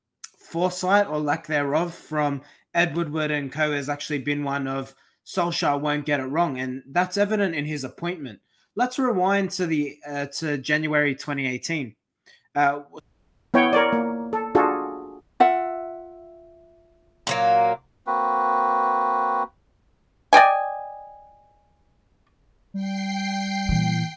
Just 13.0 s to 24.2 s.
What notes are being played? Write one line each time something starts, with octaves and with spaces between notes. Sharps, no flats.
B3 E4 C#5 G5
A#4 C#5 D5
A#3
A4
D4 F4 F#4 G#4 A4
F4 E5 F#5
A#2 F#3 A#3
A#3 C4 F#4 B4
D5 D#5 G5 G#5
G3 G5 C7
A#2 E3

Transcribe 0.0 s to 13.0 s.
foresight or lack thereof from Ed Woodward and co has actually been one of Solskjaer won't get it wrong, and that's evident in his appointment. Let's rewind to the uh, to January 2018, uh,